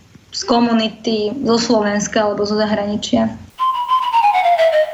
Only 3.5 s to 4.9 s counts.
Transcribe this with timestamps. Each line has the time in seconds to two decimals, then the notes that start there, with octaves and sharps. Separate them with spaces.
3.59 C6
3.73 B5
3.88 C6
4.01 B5
4.12 A#5
4.22 G#5
4.33 F#5
4.43 F5
4.57 E5
4.72 D#5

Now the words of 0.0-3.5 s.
z komunity, zo Slovenska alebo zo zahraničia.